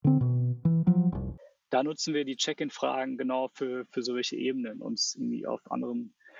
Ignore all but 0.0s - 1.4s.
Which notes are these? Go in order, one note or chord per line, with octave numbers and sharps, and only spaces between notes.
D3 C4
B2
E3
F3 F#3
F1 C2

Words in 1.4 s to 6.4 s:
da nutzen wir die Check-in-Fragen genau für, für solche Ebenen, uns irgendwie auf anderen,